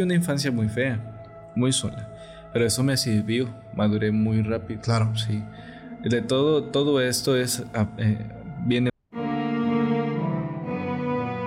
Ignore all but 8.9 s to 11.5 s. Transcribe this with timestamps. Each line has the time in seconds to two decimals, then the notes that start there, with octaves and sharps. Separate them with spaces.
9.14 D2 D3 F#3 A#3
9.64 D2 D3 G3
10.13 D2 C3 E3 G3
10.62 F#2 D3 F#3 B3
11.12 A#2 F#3